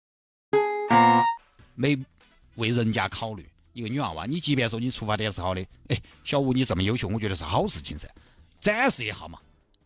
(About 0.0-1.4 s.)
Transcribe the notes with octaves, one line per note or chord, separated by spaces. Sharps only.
G#4
A#2 B3 C5 A#5